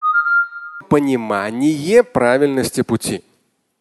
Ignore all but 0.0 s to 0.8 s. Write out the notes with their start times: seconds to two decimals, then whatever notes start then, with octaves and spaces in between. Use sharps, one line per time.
0.02 D#6
0.13 F6
0.24 F6